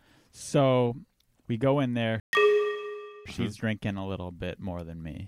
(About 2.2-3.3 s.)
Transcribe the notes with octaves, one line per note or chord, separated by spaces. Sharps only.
G#4 D6 A#6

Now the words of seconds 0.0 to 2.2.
So we go in there.